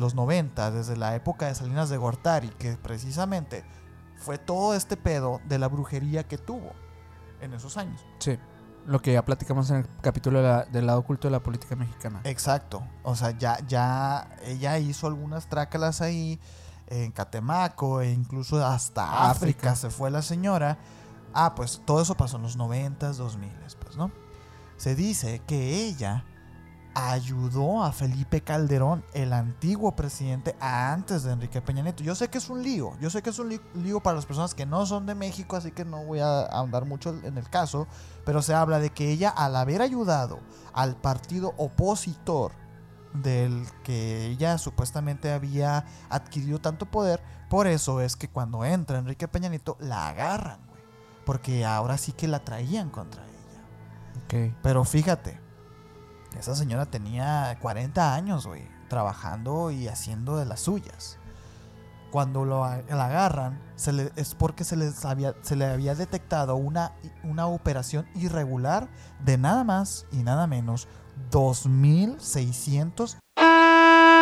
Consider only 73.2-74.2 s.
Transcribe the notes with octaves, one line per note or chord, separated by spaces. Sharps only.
E4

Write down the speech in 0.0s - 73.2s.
los 90, desde la época de Salinas de Gortari, que precisamente fue todo este pedo de la brujería que tuvo en esos años. Sí. Lo que ya platicamos en el capítulo de la- del lado oculto de la política mexicana. Exacto. O sea, ya, ya ella hizo algunas trácalas ahí en Catemaco e incluso hasta África, África. se fue la señora. Ah, pues todo eso pasó en los 90s, 2000, pues, ¿no? Se dice que ella ayudó a Felipe Calderón, el antiguo presidente, antes de Enrique Peña Nieto. Yo sé que es un lío, yo sé que es un lío para las personas que no son de México, así que no voy a ahondar mucho en el caso, pero se habla de que ella, al haber ayudado al partido opositor del que ella supuestamente había adquirido tanto poder, por eso es que cuando entra Enrique Peña Nieto la agarran, güey, porque ahora sí que la traían contra ella. Ok. Pero fíjate, esa señora tenía 40 años, güey, trabajando y haciendo de las suyas. Cuando lo, la agarran, se le- es porque se, les había, se le había detectado una, una operación irregular de nada más y nada menos 2.600